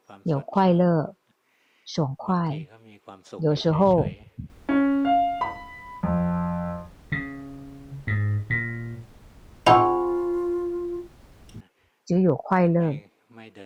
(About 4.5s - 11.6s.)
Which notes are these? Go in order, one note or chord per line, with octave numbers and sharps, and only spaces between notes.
C#4
F5
B5
F2
C#3
G#2
A#2
C4 D#4 F4 G#4 F#5 B5 C#6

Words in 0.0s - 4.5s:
有快乐。爽快，有时候